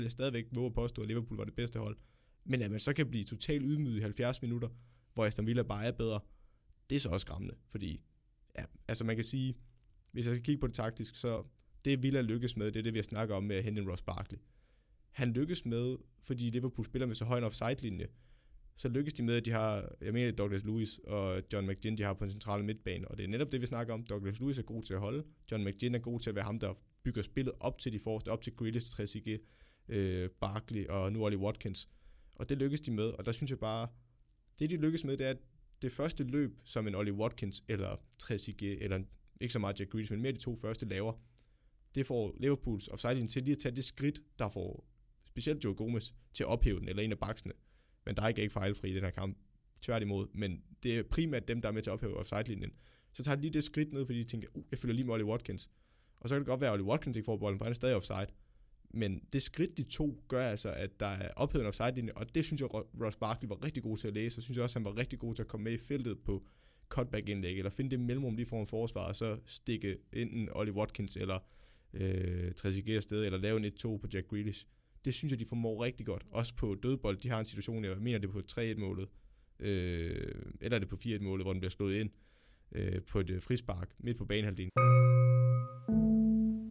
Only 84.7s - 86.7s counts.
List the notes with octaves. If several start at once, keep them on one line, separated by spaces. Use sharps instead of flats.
B2 C5 D#6 C#7
G#1 A3